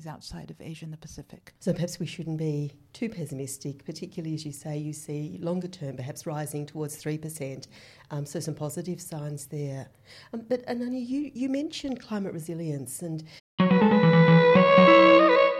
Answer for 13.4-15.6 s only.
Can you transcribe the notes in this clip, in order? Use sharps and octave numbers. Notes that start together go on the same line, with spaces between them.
F#3 C#5
F#3 B4
G#3 A4
G#3 B4
E3
E3
E3
F#3 C#5
F#3
E4
D#5
B4
C#5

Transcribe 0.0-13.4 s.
outside of Asia and the Pacific. So perhaps we shouldn't be too pessimistic, particularly as you say, you see longer term perhaps rising towards 3%. Um, so some positive signs there. Um, but Ananya, you, you mentioned climate resilience, and